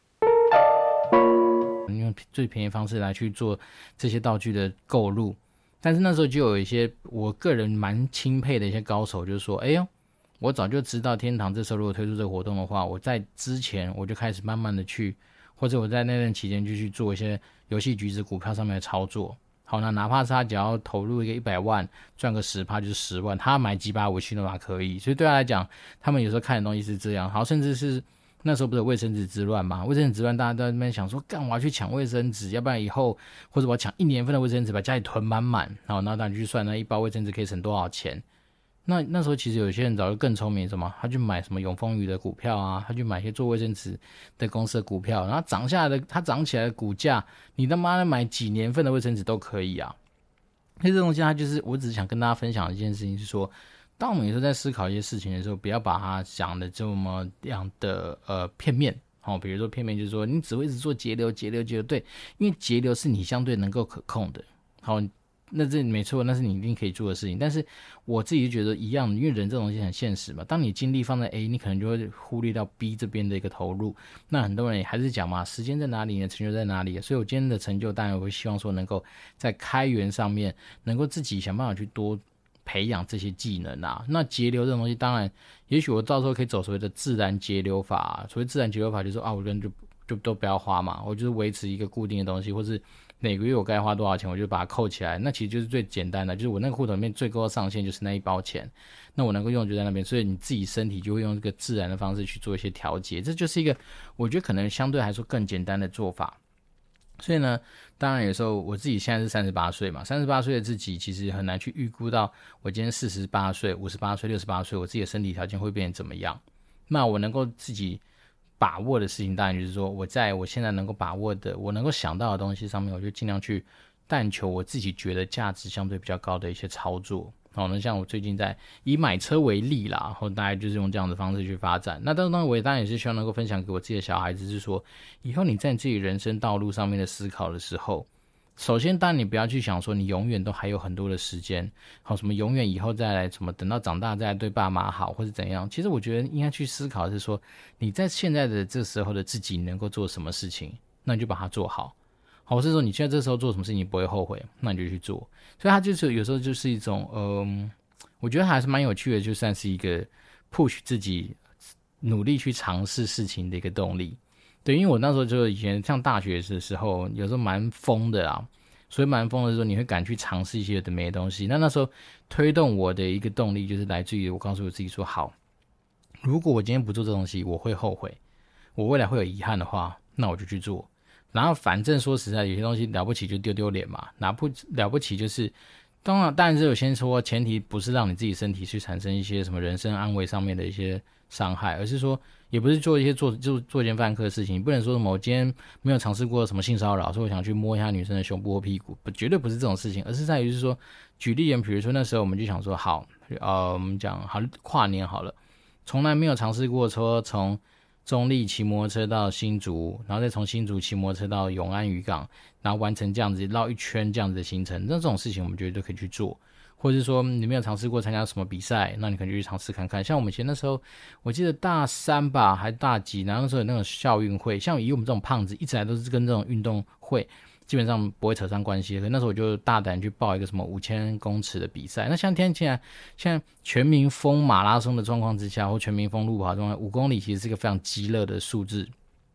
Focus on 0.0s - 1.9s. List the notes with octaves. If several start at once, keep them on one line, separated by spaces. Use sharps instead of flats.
A4 A#4
D5 D#5 F5 A5
A#3 F4 C#5 B5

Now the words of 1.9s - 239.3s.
用最便宜的方式来去做这些道具的购入。但是那时候就有一些我个人蛮钦佩的一些高手，就是说：“哎呦，我早就知道天堂这时候如果推出这个活动的话，我在之前我就开始慢慢的去，或者我在那段期间就去做一些游戏橘子股票上面的操作。好，那哪怕是他只要投入一个一百万，赚个十趴就是十万，他买几把武器的话可以。所以对他来讲，他们有时候看的东西是这样。好，甚至是那时候不是卫生纸之乱嘛？卫生纸之乱，大家都在那边想说，干嘛去抢卫生纸？要不然以后或者我抢一年份的卫生纸，把家里囤满满。好，那当你去算那一包卫生纸可以省多少钱？那那时候其实有些人早就更聪明，什么？他去买什么永丰鱼的股票啊，他去买一些做卫生纸的公司的股票，然后涨下来的，它涨起来的股价，你他妈的买几年份的卫生纸都可以啊！所以这东西，它就是我只是想跟大家分享一件事情，是说，当我们有时候在思考一些事情的时候，不要把它想的这么样的呃片面。好，比如说片面就是说，你只会一直做节流、节流、节流，对，因为节流是你相对能够可控的。好。那这没错，那是你一定可以做的事情。但是我自己就觉得一样，因为人这种东西很现实嘛。当你精力放在 A，你可能就会忽略到 B 这边的一个投入。那很多人也还是讲嘛，时间在哪里呢？成就在哪里？所以我今天的成就，当然我会希望说，能够在开源上面，能够自己想办法去多培养这些技能啊。那节流这种东西，当然，也许我到时候可以走所谓的自然节流法。所谓自然节流法，就是说啊，我跟就就都不要花嘛，我就是维持一个固定的东西，或是。每个月我该花多少钱，我就把它扣起来。那其实就是最简单的，就是我那个户头里面最高上限就是那一包钱，那我能够用就在那边。所以你自己身体就会用这个自然的方式去做一些调节，这就是一个我觉得可能相对来说更简单的做法。所以呢，当然有时候我自己现在是三十八岁嘛，三十八岁的自己其实很难去预估到我今天四十八岁、五十八岁、六十八岁，我自己的身体条件会变成怎么样。那我能够自己。把握的事情，当然就是说，我在我现在能够把握的，我能够想到的东西上面，我就尽量去但求我自己觉得价值相对比较高的一些操作。好，那像我最近在以买车为例啦，然后大概就是用这样的方式去发展。那当然，我也当然也是希望能够分享给我自己的小孩子，是说，以后你在自己人生道路上面的思考的时候。首先，当然你不要去想说你永远都还有很多的时间，好什么永远以后再来什么，等到长大再来对爸妈好或是怎样。其实我觉得应该去思考是说，你在现在的这时候的自己能够做什么事情，那你就把它做好。好，是说你现在这时候做什么事情你不会后悔，那你就去做。所以它就是有时候就是一种，嗯，我觉得还是蛮有趣的，就算是一个 push 自己 努力去尝试事情的一个动力。对，因为我那时候就以前上大学的时候，有时候蛮疯的啊，所以蛮疯的时候，你会敢去尝试一些的没东西。那那时候推动我的一个动力，就是来自于我告诉我自己说：好，如果我今天不做这东西，我会后悔，我未来会有遗憾的话，那我就去做。然后反正说实在，有些东西了不起就丢丢脸嘛，拿不了不起就是。当然，当然是我先说，前提不是让你自己身体去产生一些什么人身安危上面的一些伤害，而是说，也不是做一些做就做一件犯科的事情。不能说什么我今天没有尝试过什么性骚扰，所以我想去摸一下女生的胸部或屁股，不，绝对不是这种事情，而是在于是说，举例，比如说那时候我们就想说，好，呃，我们讲好跨年好了，从来没有尝试过说从。中立骑摩托车到新竹，然后再从新竹骑摩托车到永安渔港，然后完成这样子绕一圈这样子的行程。那这种事情我们觉得都可以去做，或者是说你没有尝试过参加什么比赛，那你可能就去尝试看看。像我们以前那时候，我记得大三吧还大几，然后那时候有那种校运会，像以我们这种胖子，一直来都是跟这种运动会。基本上不会扯上关系，可那时候我就大胆去报一个什么五千公尺的比赛。那像天气啊，现在全民疯马拉松的状况之下，或全民疯路跑状况，五公里其实是一个非常激烈的数字。